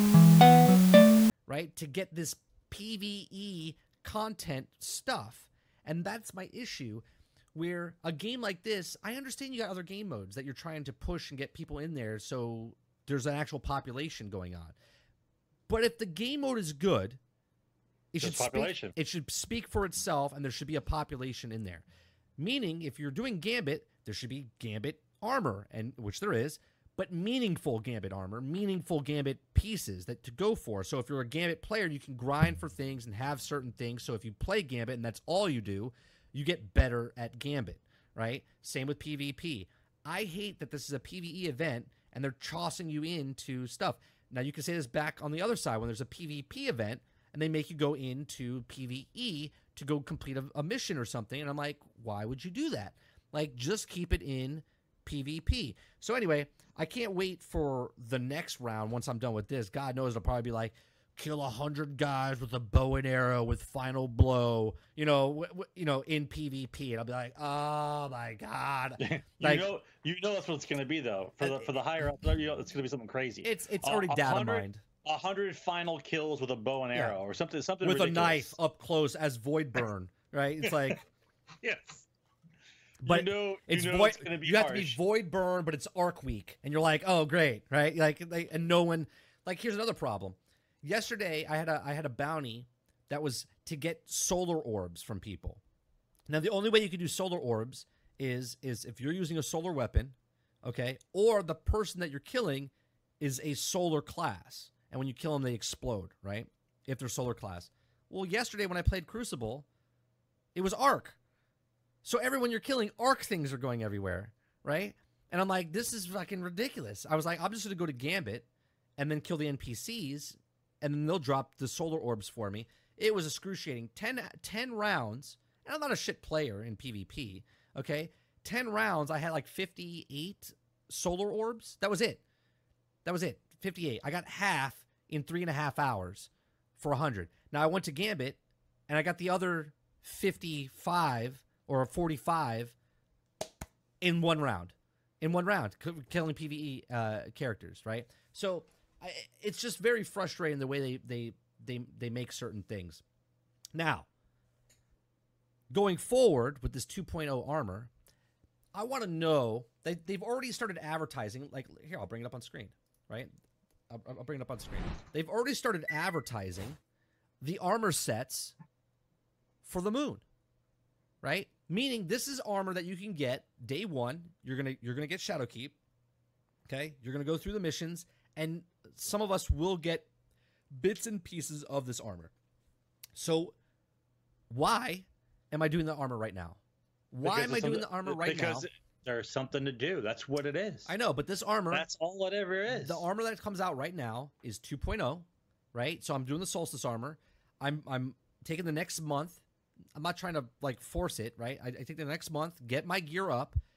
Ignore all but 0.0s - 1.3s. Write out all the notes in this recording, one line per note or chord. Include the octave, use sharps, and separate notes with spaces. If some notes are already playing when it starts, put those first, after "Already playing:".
Already playing: G#3
E3
B3 F#5
F#3
A3 D5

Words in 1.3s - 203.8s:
right? To get this PvE content stuff. And that's my issue. Where a game like this, I understand you got other game modes that you're trying to push and get people in there so there's an actual population going on. But if the game mode is good, it should population. speak, it should speak for itself and there should be a population in there. Meaning if you're doing Gambit, there should be Gambit armor and which there is, but meaningful Gambit armor, meaningful Gambit pieces that to go for. So if you're a Gambit player, you can grind for things and have certain things. So if you play Gambit and that's all you do, you get better at Gambit, right? Same with PvP. I hate that this is a PvE event and they're tossing you into stuff. Now you can say this back on the other side when there's a PvP event and they make you go into PvE to go complete a, a mission or something. And I'm like, why would you do that? Like, just keep it in PvP. So anyway, I can't wait for the next round once I'm done with this. God knows it'll probably be like kill a hundred guys with a bow and arrow with final blow. You know, w- w- you know, in PvP, and I'll be like, oh my god, you like know, you know that's what it's going to be though. For the uh, for the higher up, you know, it's going to be something crazy. it's it's already a data hundred- mined A hundred final kills with a bow and Yeah. arrow, or something, something with a knife up close as void burn. Right? It's like. Yes, But you know, it's you know void. it's you have to be void burn, but it's arc week, and you're like, oh great, right? Like, like, and no one. Like, here's another problem. Yesterday, I had a I had a bounty that was to get solar orbs from people. Now, the only way you can do solar orbs is is if you're using a solar weapon, okay, or the person that you're killing is a solar class, and when you kill them, they explode, right? If they're solar class. Well, yesterday when I played Crucible, it was arc. So everyone you're killing, arc things are going everywhere, right? And I'm like, this is fucking ridiculous. I was like, I'm just gonna go to Gambit and then kill the NPCs, and then they'll drop the solar orbs for me. It was excruciating. 10, 10 rounds, and I'm not a shit player in PvP, okay? 10 rounds, I had like 58 solar orbs. That was it. That was it. 58. I got half in three and a half hours for 100. Now I went to Gambit, and I got the other 55 or a 45 in one round. In one round, killing PVE uh, characters, right? So I, it's just very frustrating the way they they they they make certain things. Now, going forward with this 2.0 armor, I want to know they they've already started advertising. Like here, I'll bring it up on screen, right? I'll, I'll bring it up on screen. They've already started advertising the armor sets for the moon, right? Meaning this is armor that you can get day one. You're gonna you're gonna get Shadowkeep. Okay, you're gonna go through the missions, and some of us will get bits and pieces of this armor. So, why am I doing the armor right now? Why Because am I doing the armor right now? because there's something to do. That's what it is. I know, but this armor, That's all it ever is. the armor that comes out right now is 2.0, right? So I'm doing the solstice armor. I'm I'm taking the next month. I'm not trying to like force it, right? I, I take the next month, get my gear up,